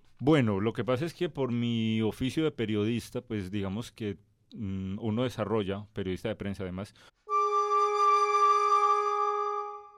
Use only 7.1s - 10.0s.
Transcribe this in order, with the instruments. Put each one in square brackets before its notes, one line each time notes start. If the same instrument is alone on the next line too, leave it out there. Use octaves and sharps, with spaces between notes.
[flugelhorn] G#4 [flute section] D6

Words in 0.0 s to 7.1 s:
Bueno, lo que pasa es que por mi oficio de periodista, pues digamos que Mm, uno desarrolla, periodista de prensa además,